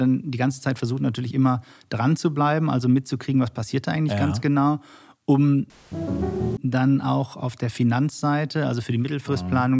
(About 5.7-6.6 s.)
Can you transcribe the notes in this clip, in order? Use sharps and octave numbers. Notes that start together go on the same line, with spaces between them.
F#2 D#3 E4
E2 A2 F3 G3 C#4
D#2 F#4 G4
A#2 E3 G#3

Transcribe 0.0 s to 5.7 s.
dann die ganze Zeit versucht, natürlich immer dran zu bleiben, also mitzukriegen, was passiert da eigentlich ja. ganz genau um